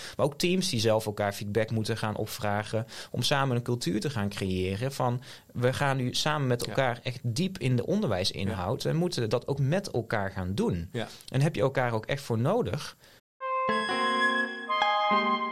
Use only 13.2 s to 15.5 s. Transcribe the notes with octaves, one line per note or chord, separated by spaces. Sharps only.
C5
A3 G#6
A#3 C4 F#4 C6
D#5 C6
G#5
G#3 A#3 G4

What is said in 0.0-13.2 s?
Maar ook teams die zelf elkaar feedback moeten gaan opvragen om samen een cultuur te gaan creëren van we gaan nu samen met Ja. elkaar echt diep in de onderwijsinhoud en moeten dat ook met elkaar gaan doen. Ja. En heb je elkaar ook echt voor nodig.